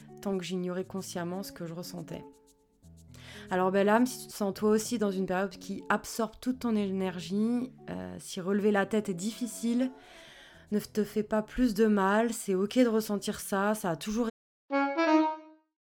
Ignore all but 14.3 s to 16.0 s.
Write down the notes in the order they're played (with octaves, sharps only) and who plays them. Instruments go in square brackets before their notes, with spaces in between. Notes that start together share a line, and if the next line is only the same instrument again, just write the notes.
[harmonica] C#4
E4
D#4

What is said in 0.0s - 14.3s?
que j'ignorais consciemment ce que je ressentais. Alors belle âme, si tu te sens toi aussi dans une période qui absorbe toute ton énergie, euh, si relever la tête est difficile, ne te fais pas plus de mal, c'est ok de ressentir ça, ça a toujours